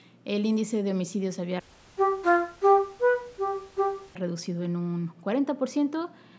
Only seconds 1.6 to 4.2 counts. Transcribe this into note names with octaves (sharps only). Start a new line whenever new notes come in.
G4
F4
G4
B4
G4
G4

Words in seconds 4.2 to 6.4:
reducido en un 40%